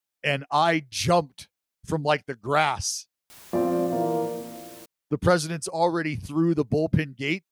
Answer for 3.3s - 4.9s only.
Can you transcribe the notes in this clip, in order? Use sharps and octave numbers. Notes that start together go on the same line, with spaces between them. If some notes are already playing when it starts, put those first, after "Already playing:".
F3 C4 F4 D5
E3 A#3 F4